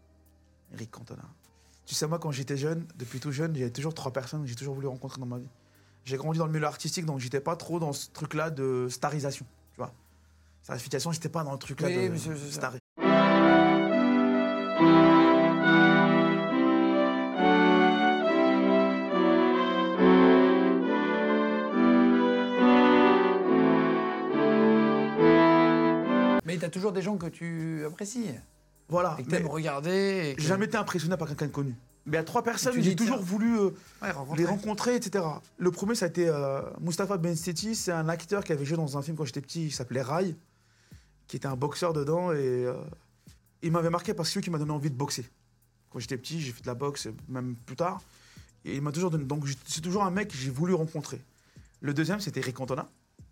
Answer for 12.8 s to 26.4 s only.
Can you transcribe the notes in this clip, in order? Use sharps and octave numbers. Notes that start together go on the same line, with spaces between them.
E3 G3 C4 E4 E5
F#5
G3 B3 D4 E5
E5
E3 G3 C4 E4
E3 G3 B3 E4 F#5
E5
G3 C4 E4
D5
F#3 A3 D4 F#5
G3 C4 E4 E5
E5
F#3 B3 E4 D5
C5
F#3 C4 E4 A4
G4
F#3 A3 D4 B4
C5
G3 B3 E4 D5
B4
F#3 B3 D4
G4
E3 A3 C4 E4 F#4
D3 A3 E4 G4
G4
E3 B3 E4 A4
A4
G3 B3 D4 C5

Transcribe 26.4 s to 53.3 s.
Mais t'as toujours des gens que tu apprécies Voilà. et que t'aimes regarder. que- J'ai jamais été impressionné par quelqu'un de connu. Mais il y a trois personnes, j'ai toujours voulu euh, Ouais, rencontrer. les rencontrer, etc. Le premier, ça a été euh, Mustapha Benstetti. C'est un acteur qui avait joué dans un film quand j'étais petit, qui s'appelait Rai, qui était un boxeur dedans. Et euh, il m'avait marqué parce que c'est lui qui m'a donné envie de boxer. Quand j'étais petit, j'ai fait de la boxe, même plus tard. Et il m'a toujours donné. Donc c'est toujours un mec que j'ai voulu rencontrer. Le deuxième, c'était Eric Cantona.